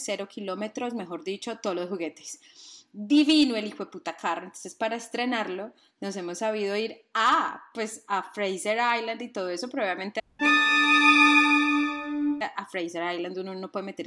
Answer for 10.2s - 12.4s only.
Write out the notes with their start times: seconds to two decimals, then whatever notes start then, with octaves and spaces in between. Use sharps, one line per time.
10.41 D4 A5 D6 D#6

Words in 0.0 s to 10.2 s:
cero kilómetros, mejor dicho, todos los juguetes divino el hijo de puta carro. Entonces, para estrenarlo, nos hemos sabido ir a, pues, a Fraser Island y todo eso, pero obviamente